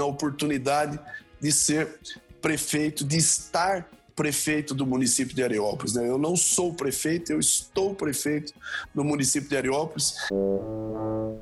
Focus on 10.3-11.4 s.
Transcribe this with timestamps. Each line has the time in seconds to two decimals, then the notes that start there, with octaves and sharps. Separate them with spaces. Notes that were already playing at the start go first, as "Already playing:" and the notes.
Already playing: G2
10.58 A2
10.92 A2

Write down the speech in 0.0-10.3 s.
na oportunidade de ser prefeito, de estar prefeito do município de Areópolis. Né? Eu não sou prefeito, eu estou prefeito do município de Areópolis,